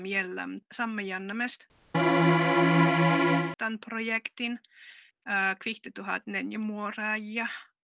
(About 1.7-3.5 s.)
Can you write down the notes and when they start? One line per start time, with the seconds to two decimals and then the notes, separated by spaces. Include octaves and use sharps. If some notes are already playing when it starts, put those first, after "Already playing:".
1.94 E3 C#4 F4 B5 D7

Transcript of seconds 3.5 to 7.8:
tämän projektin äh, kvihtetuhat nenja muoraaja.